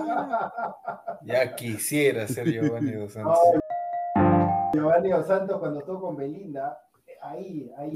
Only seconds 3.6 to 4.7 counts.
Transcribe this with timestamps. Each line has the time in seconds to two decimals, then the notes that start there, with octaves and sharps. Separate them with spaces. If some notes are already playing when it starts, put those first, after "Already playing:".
Already playing: D#5
3.70 F5
3.93 F5
4.15 G2 D3 F3 G5
4.32 F5
4.49 G5